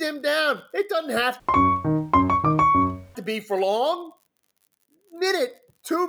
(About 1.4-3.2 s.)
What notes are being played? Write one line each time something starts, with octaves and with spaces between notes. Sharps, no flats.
C6
F#2 C#6
D#3
F#2 C6
C#6
D#3 D6
C#6
F#2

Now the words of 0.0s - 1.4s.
them down. It doesn't have